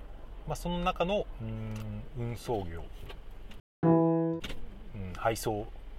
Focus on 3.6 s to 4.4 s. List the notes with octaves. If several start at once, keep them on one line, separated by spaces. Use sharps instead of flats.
E3